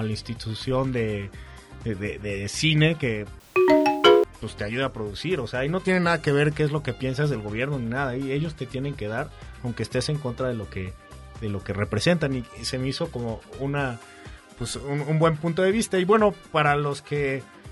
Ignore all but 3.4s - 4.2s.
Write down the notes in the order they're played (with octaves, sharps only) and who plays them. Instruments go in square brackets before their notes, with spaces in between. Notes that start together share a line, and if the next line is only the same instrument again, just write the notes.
[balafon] F#4
D4 D#5
G#5
F4 G#4 B4 F5 B5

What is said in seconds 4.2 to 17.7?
pues te ayuda a producir, o sea, ahí no tiene nada que ver qué es lo que piensas del gobierno ni nada, y ellos te tienen que dar, aunque estés en contra de lo que de lo que representan y se me hizo como una pues un, buen punto de vista. Y bueno, para los que